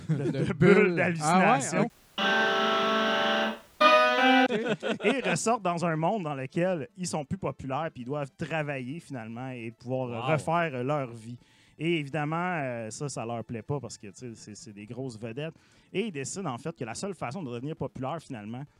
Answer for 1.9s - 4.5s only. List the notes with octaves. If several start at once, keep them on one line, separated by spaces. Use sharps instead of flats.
G3 A3
B3 D#5
C4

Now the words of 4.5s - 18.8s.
Ah ouais, ok. Et ils ressortent dans un monde dans lequel ils sont plus populaires puis ils doivent travailler finalement et pouvoir Wow. refaire leur vie. Et évidemment, euh, ça, ça leur plaît pas parce que tu sais, c'est c'est des grosses vedettes. Et ils décident en fait que la seule façon de devenir populaire finalement,